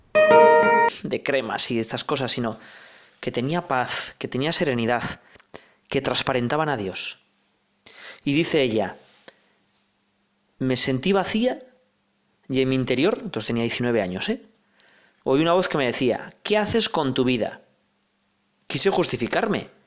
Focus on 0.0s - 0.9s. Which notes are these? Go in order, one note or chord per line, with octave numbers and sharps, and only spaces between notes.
D#5
A#4
A#4